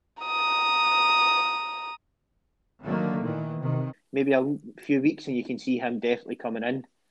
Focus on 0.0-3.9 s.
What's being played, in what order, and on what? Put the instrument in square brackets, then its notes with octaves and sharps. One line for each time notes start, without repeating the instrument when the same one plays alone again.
[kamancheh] A#5 D#6
[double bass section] D3 D#3 F#3 A3 A#3
A#2 D#3 E3
C3 D#3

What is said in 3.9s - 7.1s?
maybe a few weeks and you can see him definitely coming in